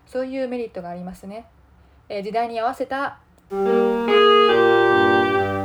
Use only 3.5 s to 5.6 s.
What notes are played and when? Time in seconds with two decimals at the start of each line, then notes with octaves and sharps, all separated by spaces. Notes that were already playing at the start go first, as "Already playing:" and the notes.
Already playing: G3
3.66 A#3
4.08 A#3 G#4
4.49 A#2 G4
4.91 G2
5.33 G2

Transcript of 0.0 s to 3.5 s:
そういうメリットがありますね、えー時代に合わせた